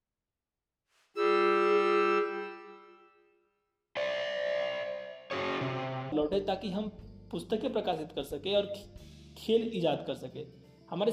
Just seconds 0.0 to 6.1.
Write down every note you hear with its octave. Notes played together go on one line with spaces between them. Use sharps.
G3 F4 G#4 E6
C5 D5
C#4 F#4 G#4 C#5
C3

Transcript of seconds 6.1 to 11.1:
लौटे ताकि हम पुस्तकें प्रकाशित कर सके और खेल ईजाद कर सके। हमारे